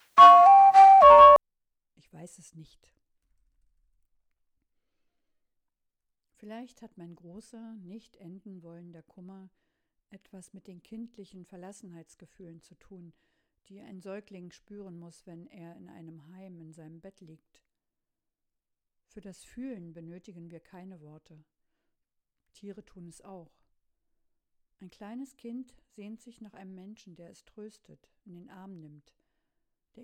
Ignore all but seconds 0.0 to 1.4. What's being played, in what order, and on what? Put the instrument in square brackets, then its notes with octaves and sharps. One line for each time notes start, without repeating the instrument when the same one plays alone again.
[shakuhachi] F5 [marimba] C#6
[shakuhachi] G5
G5
[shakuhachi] D5 [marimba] C#6
[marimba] A#5
C#6